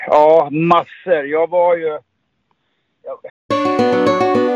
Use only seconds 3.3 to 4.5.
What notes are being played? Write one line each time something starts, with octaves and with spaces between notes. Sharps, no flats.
D4 C#5
F#4
B3
F#3
C#5
F#4
B3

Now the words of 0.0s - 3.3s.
ja massor. Jag var ju... Jag,